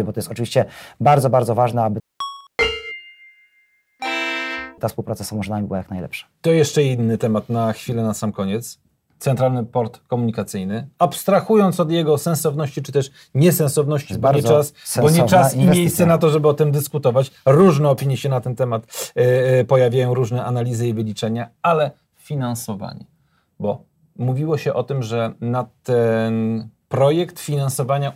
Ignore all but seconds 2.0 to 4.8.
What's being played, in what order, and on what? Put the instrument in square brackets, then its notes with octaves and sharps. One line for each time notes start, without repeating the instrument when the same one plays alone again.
[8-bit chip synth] C#6
[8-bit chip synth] A4 A#4 [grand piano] C7 F7
[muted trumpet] C4 [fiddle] E4 A#4 [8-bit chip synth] G5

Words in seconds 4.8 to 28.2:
ta współpraca z samorządami była jak najlepsza. To jeszcze inny temat na chwilę, na sam koniec. Centralny Port Komunikacyjny, abstrahując od jego sensowności czy też niesensowności, bo nie, czas, bo nie czas i miejsce na to, żeby o tym dyskutować. Różne opinie się na ten temat yy, pojawiają, różne analizy i wyliczenia, ale finansowanie. Bo mówiło się o tym, że na ten projekt finansowania